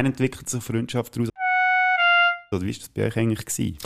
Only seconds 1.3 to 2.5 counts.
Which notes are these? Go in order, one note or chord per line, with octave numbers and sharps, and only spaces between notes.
F#5
F5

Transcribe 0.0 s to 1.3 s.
entwickelt sich Freundschaft daraus.